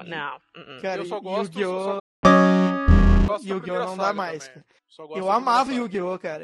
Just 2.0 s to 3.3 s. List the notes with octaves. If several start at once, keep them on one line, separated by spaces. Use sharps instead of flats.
F#3 C#4 D#5 D6
D#1 E2 G3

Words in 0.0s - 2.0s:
Não. uh-uh. Cara, Eu só gosto- só Yu-Gi-Oh!